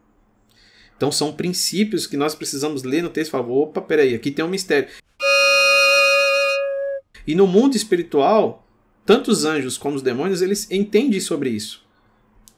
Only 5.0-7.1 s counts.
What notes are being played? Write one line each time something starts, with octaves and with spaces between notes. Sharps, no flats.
C#5 D#6 F6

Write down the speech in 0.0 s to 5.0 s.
Então são princípios que nós precisamos ler no texto e falar, opa, peraí, aqui tem um mistério.